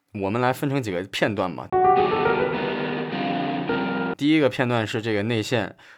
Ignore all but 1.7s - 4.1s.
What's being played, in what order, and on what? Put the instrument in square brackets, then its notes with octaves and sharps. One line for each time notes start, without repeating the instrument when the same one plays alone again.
[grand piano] F#4
G4
[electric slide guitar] D#3 G3 B3 [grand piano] G#4
[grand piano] A4
A#4
B4
[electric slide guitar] D#3 G3 B3 [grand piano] A#4
[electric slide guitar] F2 D3 G3 C4 F4
[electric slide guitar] F2 D3 G3 C4 F4 [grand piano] A#4